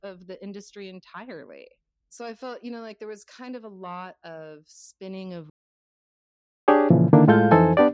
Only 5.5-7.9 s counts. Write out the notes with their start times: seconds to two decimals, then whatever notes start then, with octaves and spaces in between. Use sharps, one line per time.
6.68 D4 G4 G#4 C#5
6.90 A#2 C#3 E3 F3
7.13 D3 D#3 A#3 D4 E4
7.28 A2 G#3 F4 A4 F5 G6
7.51 F2 E3 D#4 A4 C5 G#5
7.77 B3 D4 G4 D5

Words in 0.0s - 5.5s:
of the industry entirely. So I felt, you know, like there was kind of a lot of spinning of